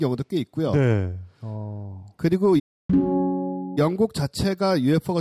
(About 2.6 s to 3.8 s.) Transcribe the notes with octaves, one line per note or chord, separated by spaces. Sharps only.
F#3 C#4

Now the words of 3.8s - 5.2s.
영국 자체가 UFO가